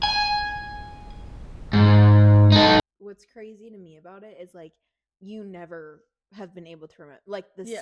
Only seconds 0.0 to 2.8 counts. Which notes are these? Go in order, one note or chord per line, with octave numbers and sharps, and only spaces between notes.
G#5
G#2
D#4 A4